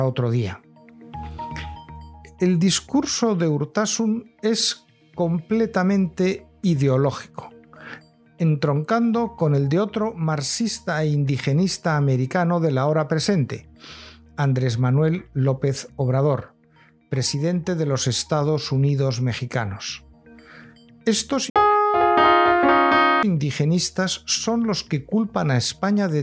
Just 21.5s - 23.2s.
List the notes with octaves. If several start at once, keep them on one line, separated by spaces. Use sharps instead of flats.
G#4
F4
G#4
D#4
F4
F4
C#4
D#4
D#4